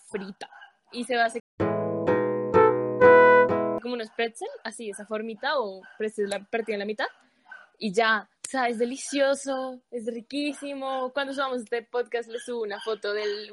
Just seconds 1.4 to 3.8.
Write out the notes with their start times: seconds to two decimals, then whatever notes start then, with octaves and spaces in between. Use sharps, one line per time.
1.60 A2 E3 G#3 B3
2.07 B2 G#3 D#4
2.54 B2 G#3 D#4 A4
3.01 G#3 B3 E4 B4
3.49 G#3 B3 E4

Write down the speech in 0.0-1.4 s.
frita. Y se hace